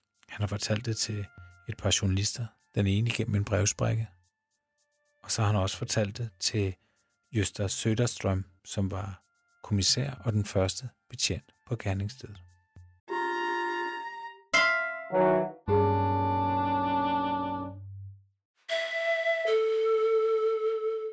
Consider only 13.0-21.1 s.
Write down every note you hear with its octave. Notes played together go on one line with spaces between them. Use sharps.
F4 G4 A#5
E5 F5 C6
D#3 E3 F#3
B1 G2 A#2 C#4 D4 F4 G4 G#4
E5
A4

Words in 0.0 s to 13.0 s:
Han har fortalt det til et par journalister, den ene igennem en brevsprække. Og så har han også fortalt det til Gösta Söderström, som var kommissær og den første betjent på gerningsstedet.